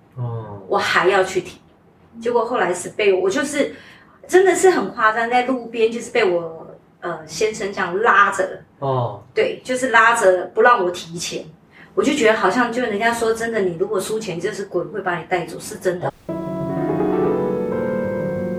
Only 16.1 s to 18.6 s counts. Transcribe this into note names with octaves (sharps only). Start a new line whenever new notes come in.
F#3 E4
C#3
C#3
F#4
F#3 D#4 F4
F#4 G#4
F#3
F#4 G#4
C#3 G4 A4
A#3 A4 B4
G3
A#3
A#2 A#4 C5
G3
A#2
F#3
A#2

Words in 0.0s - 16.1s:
哦，我还要去提，结果后来是被我就是真的是很夸张，在路边就是被我呃先生这样拉着，哦，对，就是拉着不让我提钱。我就觉得好像，就人家说真的，你如果输钱，就是鬼会把你带走，是真的。